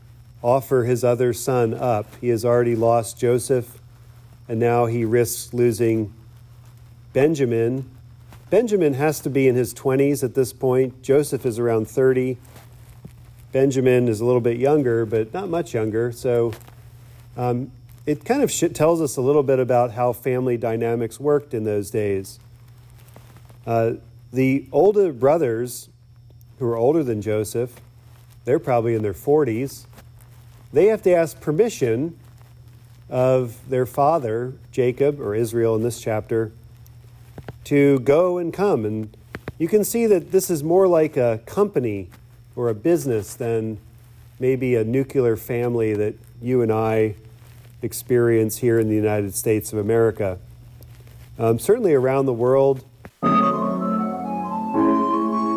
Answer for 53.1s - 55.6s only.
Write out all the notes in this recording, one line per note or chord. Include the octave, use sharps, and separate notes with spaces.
F#2 D#3 A3 C4 D#4 D#6
C#6
C6
C#6
E6
F#5
F#5
G#5
C6
A5
A2 G#3 C#4 E4 C6
C6
C#6
C#6